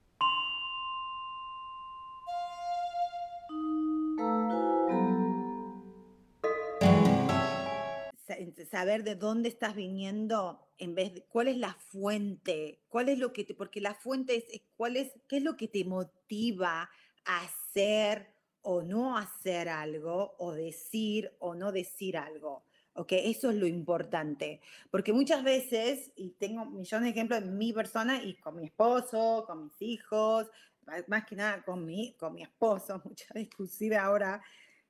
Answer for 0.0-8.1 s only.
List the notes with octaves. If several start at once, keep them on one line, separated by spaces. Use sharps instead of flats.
C6 F7
F5
D#4
A3 A4 B4 F5 A#5 E6
E4 F#4 B4 C5 F5 G#5
F#3 G3 B3 G4 A4 A#5
A4 D#5 F5
E3 F#3 G#3 D5 E5 G5
C3
C#5 E5 G5 A5 E6
G#5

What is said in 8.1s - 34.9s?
saber de dónde estás viniendo en vez de cuál es la fuente, cuál es lo que te, porque la fuente es cuál es, qué es lo que te motiva a hacer o no hacer algo, o decir o no decir algo. ¿ok? Eso es lo importante, porque muchas veces, y tengo millones de ejemplos en mi persona y con mi esposo, con mis hijos, más que nada con mi, con mi esposo, muchas inclusive ahora